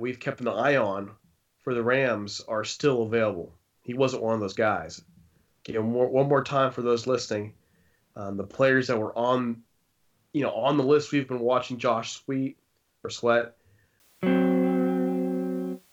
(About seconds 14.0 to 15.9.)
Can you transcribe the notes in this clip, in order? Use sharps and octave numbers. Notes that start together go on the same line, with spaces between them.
F#3 C4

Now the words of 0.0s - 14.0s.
we've kept an eye on for the Rams are still available. He wasn't one of those guys. One more, one more time for those listening. Um, the players that were on, you know, on the list we've been watching: Josh Sweet or Sweat,